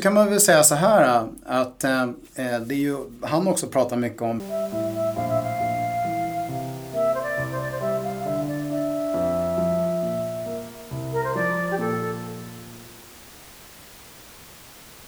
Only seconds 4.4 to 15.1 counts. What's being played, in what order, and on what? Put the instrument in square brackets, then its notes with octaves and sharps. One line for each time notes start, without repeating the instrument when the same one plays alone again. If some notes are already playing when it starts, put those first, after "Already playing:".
Already playing: [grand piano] G3
[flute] E5
[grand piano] A2 [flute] E5
[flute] E5
[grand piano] A#1 [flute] F5
[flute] E5
F5
[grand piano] A#1
E3
C3
[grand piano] A#3 [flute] E5
[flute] C5
D5
[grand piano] C2
[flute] C5
D5
C5
[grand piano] G3 [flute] E5
[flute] F5
[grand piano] D3 [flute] E5
[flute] D5
[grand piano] D4 [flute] E5
[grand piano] F2
F3
A#2
A#3
C2
[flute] A#4
C5
[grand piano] F3 [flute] D5
[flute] G4
[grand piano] A#2 [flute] A4